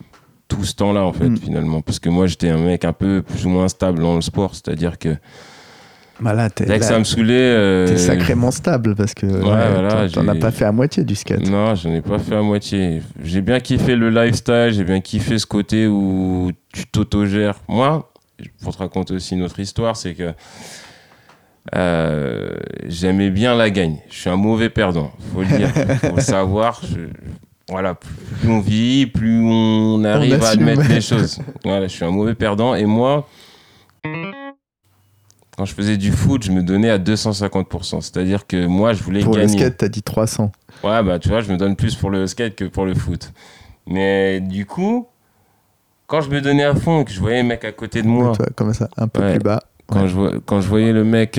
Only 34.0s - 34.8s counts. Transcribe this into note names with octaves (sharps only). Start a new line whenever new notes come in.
D#3
E3
G3
C#4